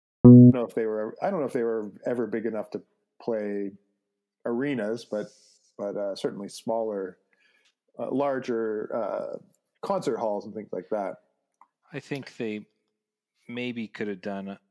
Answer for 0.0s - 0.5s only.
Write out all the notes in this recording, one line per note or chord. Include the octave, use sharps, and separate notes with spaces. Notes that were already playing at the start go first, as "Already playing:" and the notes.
B2